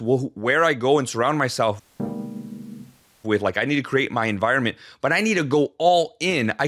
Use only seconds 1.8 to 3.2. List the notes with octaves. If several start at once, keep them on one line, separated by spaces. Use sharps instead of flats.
C3 D#3 G3 G#3 A#3 B3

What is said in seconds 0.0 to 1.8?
where I go and surround myself